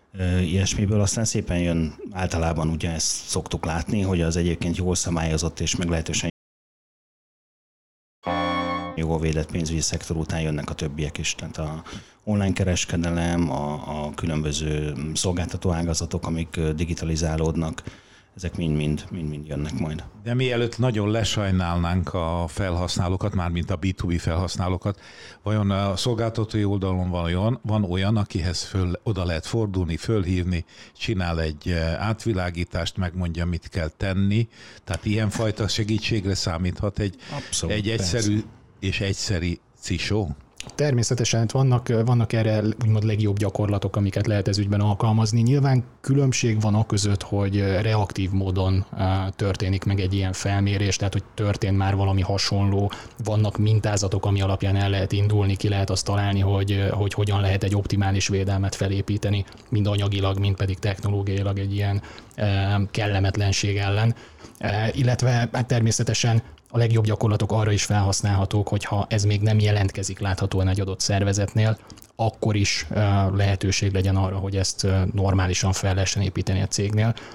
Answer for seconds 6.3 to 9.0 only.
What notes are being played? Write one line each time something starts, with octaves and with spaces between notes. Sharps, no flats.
F2 C4 D4 C#6